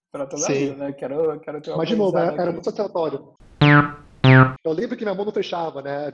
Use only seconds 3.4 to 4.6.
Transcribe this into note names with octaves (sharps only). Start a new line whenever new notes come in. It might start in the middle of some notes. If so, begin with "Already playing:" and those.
D3
C3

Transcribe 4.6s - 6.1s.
Eu lembro que minha mão não fechava, né?